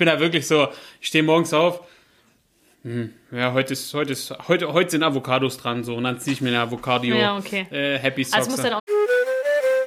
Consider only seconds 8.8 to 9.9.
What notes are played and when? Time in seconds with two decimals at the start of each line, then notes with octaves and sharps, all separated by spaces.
8.89 G#4
9.08 B4
9.26 C5
9.44 D5
9.62 C5